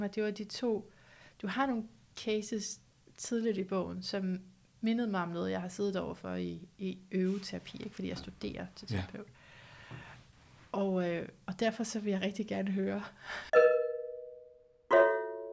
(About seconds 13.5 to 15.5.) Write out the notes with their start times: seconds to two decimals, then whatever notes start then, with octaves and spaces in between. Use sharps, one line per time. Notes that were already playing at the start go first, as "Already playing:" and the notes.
13.53 A#4 B4 D#5
14.91 F4 F#4 A4 C#5 E5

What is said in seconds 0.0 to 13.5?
mig, det var de to... Du har nogle cases tidligt i bogen, som mindede mig om noget, jeg har siddet overfor i, i øveterapi, ikke? fordi jeg studerer til Ja. terapeut. Og, øh, og derfor så vil jeg rigtig gerne høre,